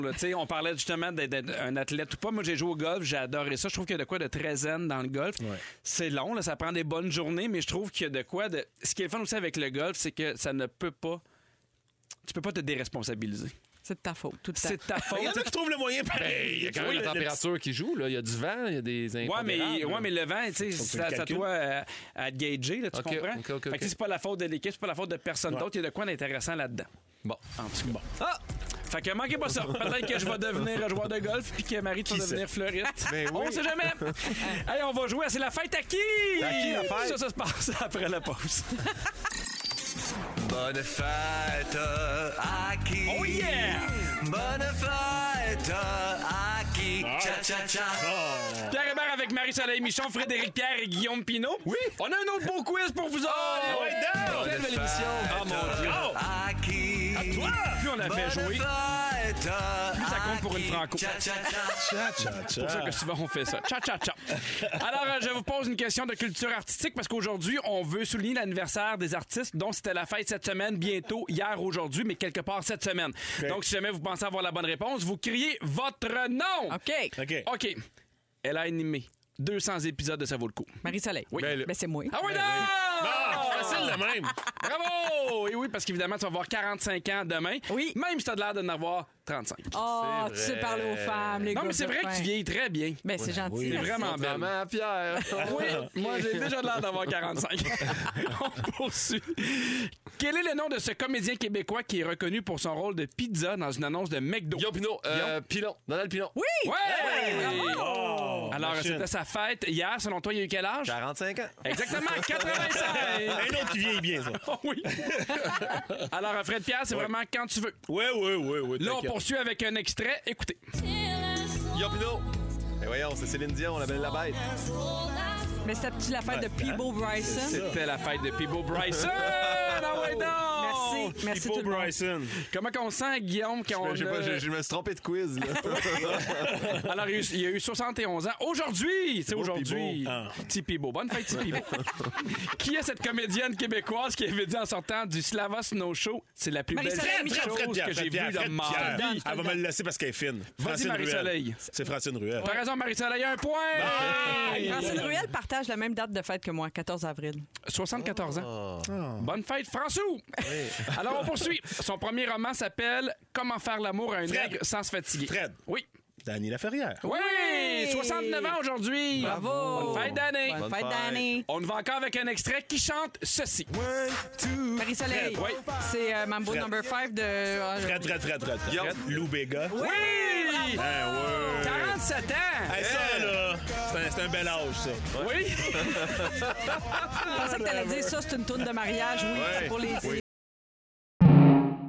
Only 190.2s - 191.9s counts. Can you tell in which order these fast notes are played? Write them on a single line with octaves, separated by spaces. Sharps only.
F3 D3 C4 C#4